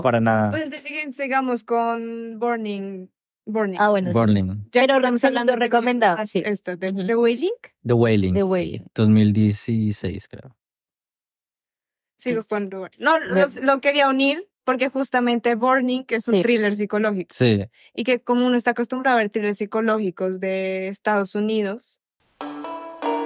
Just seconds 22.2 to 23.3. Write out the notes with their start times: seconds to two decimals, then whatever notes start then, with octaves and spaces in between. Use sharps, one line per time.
22.41 D3
22.64 E4
23.02 D4 E4 A#4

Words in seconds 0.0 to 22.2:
para nada. Pues entonces siguen- sigamos con Burning. Burning. Ah, bueno, sí. Burning. Ya Pero que estamos de- recomendado, ah, sí. Esto, de, Ujú. de Wailing. The Wailing. The sí. Wailing. 2016, creo. Sigo Sí. con. No, lo, lo quería unir porque justamente Burning, que es un Sí. thriller psicológico, Sí. y que como uno está acostumbrado a ver thrillers psicológicos de Estados Unidos,